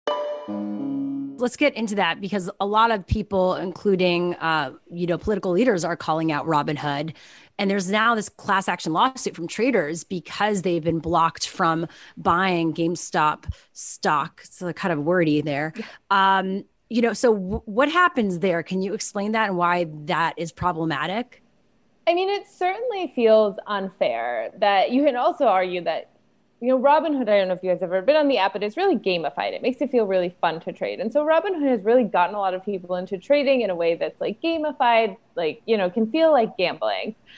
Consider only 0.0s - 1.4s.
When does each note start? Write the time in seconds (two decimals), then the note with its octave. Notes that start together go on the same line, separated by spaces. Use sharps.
0.07 D5 B5
0.48 G#2
0.78 C#3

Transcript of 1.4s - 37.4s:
Let's get into that because a lot of people, including uh, you know political leaders, are calling out Robinhood, and there's now this class action lawsuit from traders because they've been blocked from buying GameStop stock. It's kind of wordy there. Um, you know, so w- what happens there? Can you explain that and why that is problematic? I mean, it certainly feels unfair that you can also argue that, you know, Robinhood, I don't know if you guys have ever been on the app, but it's really gamified. It makes it feel really fun to trade. And so Robinhood has really gotten a lot of people into trading in a way that's like gamified, like, you know, can feel like gambling.